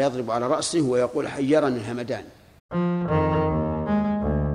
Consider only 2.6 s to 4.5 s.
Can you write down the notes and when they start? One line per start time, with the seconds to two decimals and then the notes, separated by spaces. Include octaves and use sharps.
2.71 F3
3.08 F2 D#3
3.49 D#2
3.86 G#3
4.21 D2